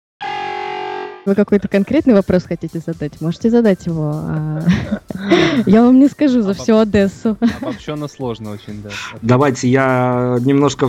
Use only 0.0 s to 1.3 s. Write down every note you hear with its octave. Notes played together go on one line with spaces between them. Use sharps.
F#4 G#4 G5 G#5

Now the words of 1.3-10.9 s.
вы какой-то конкретный вопрос хотите задать, можете задать его. а Я вам не скажу за всю Одессу. это. Обобщенно сложно очень, да. Давайте я немножко